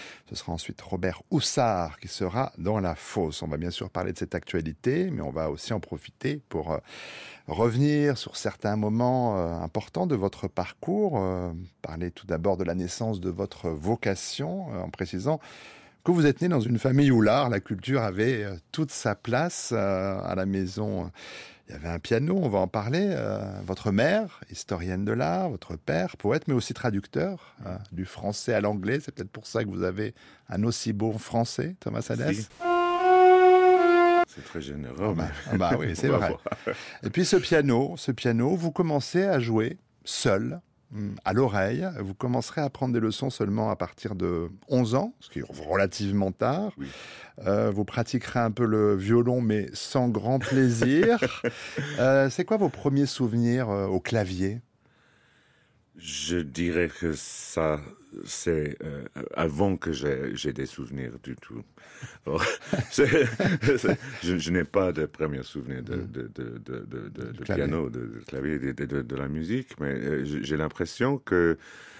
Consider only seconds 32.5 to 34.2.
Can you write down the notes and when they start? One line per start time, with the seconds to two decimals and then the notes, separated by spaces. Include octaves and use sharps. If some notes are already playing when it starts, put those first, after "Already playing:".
32.63 F4
33.01 F#4
33.79 F4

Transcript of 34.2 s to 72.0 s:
c'est très généreux. bah, ah bah oui, c'est vrai. Et puis ce piano, ce piano, vous commencez à jouer seul à l'oreille. Vous commencerez à prendre des leçons seulement à partir de 11 ans, ce qui est relativement tard. Euh, vous pratiquerez un peu le violon, mais sans grand plaisir. euh, c'est quoi vos premiers souvenirs euh, au clavier? Je dirais que ça c'est euh, avant que j'ai des souvenirs du tout. je, n'ai pas de premiers souvenirs de, de, de, de, de piano, de, clavier, de, la musique, mais euh, j'ai l'impression que